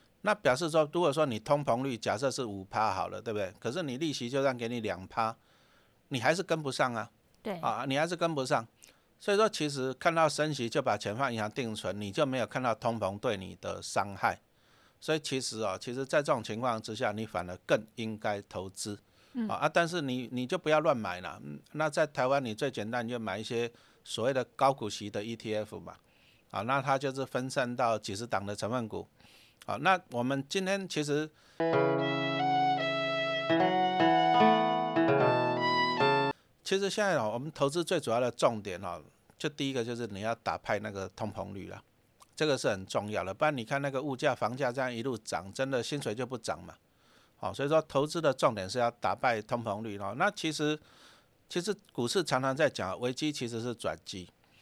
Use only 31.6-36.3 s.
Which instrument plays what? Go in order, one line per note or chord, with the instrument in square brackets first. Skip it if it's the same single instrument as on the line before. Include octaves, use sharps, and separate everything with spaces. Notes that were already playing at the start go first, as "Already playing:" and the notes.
Already playing: [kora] E3 [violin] B4
[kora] C#3
[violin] E5
F#5
E5
[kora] E3
[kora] F#3 [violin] F#5
[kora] E3
B3
A3
E3
C#3
[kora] B2 [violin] A5
[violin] B5
[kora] C#3 [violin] A5